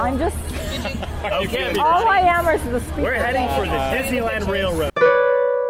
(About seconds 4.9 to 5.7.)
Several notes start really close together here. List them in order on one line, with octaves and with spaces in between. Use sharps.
D5 B4 C#5